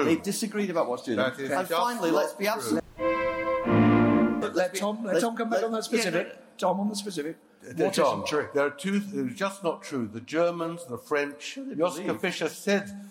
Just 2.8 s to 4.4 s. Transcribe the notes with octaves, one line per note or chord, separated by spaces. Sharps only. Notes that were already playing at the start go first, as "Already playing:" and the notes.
E4 C5
A2 E3 A#3 D4 F4